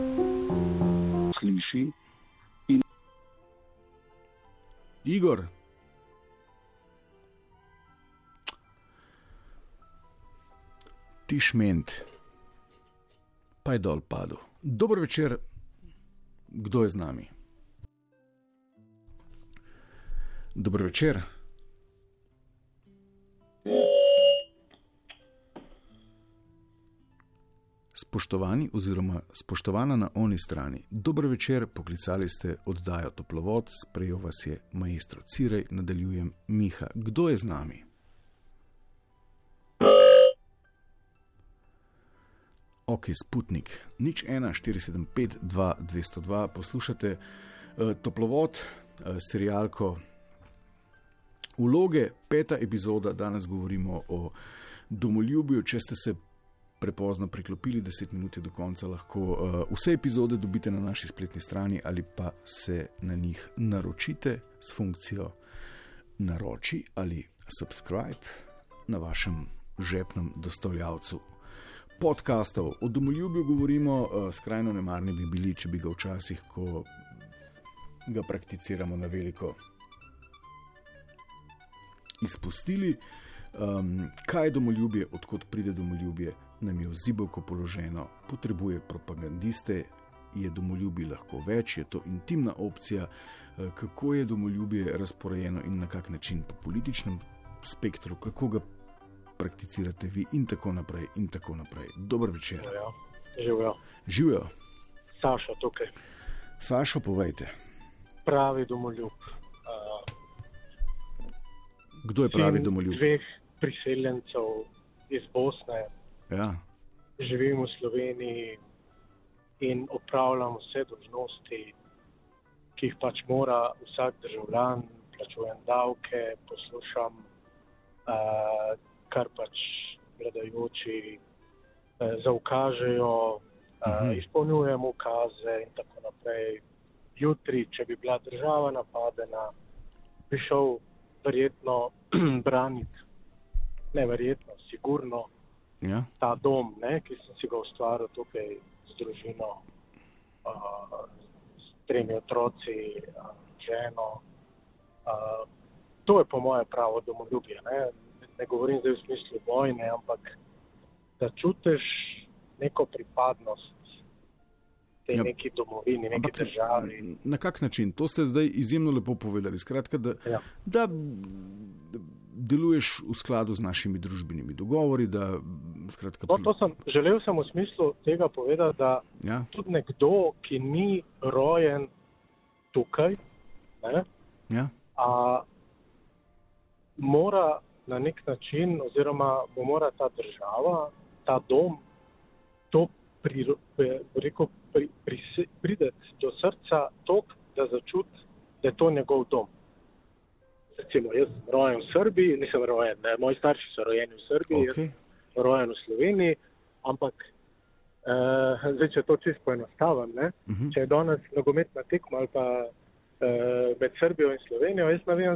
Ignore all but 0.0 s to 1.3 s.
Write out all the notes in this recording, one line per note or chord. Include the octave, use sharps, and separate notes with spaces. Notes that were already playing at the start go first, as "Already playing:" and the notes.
Already playing: C4
F#4
F2
F2
F4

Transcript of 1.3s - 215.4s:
sliši. In... Igor. Tišment, pa je dol padel. Dobro večer, kdo je z nami? Dobro večer. Spoštovani oziroma spoštovana na oni strani, dobro večer, poklicali ste oddajo Toplovod, sprejel vas je maestro Cirej, nadaljujem Miha. Kdo je z nami? Ok, Sputnik, nič 1, 475, 2, 202, poslušate uh, Toplovod, uh, serijalko Uloge, peta epizoda, danes govorimo o domoljubju. Če ste se prepozno priklopili, 10 minut do konca, lahko uh, vse epizode dobite na naši spletni strani ali pa se na njih naročite s funkcijo naroči ali subscribe na vašem žepnem dostavljavcu. Podkastov o domoljubju govorimo, uh, skrajno nemarni bi bili, če bi ga včasih, ko ga prakticiramo na veliko, izpustili. Um, kaj je domoljubje, odkot pride domoljubje, nam je v zibelko položeno, potrebuje propagandiste, je domoljubje lahko več, je to intimna opcija, uh, kako je domoljubje razporejeno in na kak način po političnem spektru, kako ga prakticirate vi, in tako naprej. In tako naprej. Dober večer. Živijo. Živijo. Saša, tukaj. Saša, povejte. Pravi domoljub. Uh, Kdo je pravi domoljub? Dveh priseljencev iz Bosne. Ja. Živim v Sloveniji in opravljam vse dožnosti, ki jih pač mora vsak državljan, plačujem davke, poslušam, uh, kar pač vladajoči uh, zaukažejo, uh, uh Mhm. -huh. izpolnjujem ukaze in tako naprej. Jutri, če bi bila država napadena, bi šel verjetno braniti, ne verjetno, sigurno Ja. ta dom, ne, ki sem si ga ustvaril tukaj z družino, uh, s tremi otroci, uh, ženo. Uh, to je po moje pravo domoljubje. Ne. Ne govorim zdaj v smislu vojne, ampak da čutiš neko pripadnost tej Ja. neki domovini, neki državi. Na kak način? To ste zdaj izjemno lepo povedali. Skratka, da, Ja. da deluješ v skladu z našimi družbenimi dogovori. Da, skratka, No, to sem, želel sem v smislu tega povedati, da ja, tudi nekdo, ki ni rojen tukaj, ne, ja, a, mora na nek način, oziroma mu mora ta država, ta dom, to pri, rekel, pri, pri, prideti do srca tok, da začuti, da je to njegov dom. Recimo, jaz sem rojen v Srbiji, nisem rojen, ne, moji starši so rojeni v Srbiji, jaz okay. sem rojen v Sloveniji, ampak uh, zdaj, če to čisto poenostavim, ne, uh -huh. če je danes nogometna tekma ali pa uh, med Srbijo in Slovenijo, jaz navijam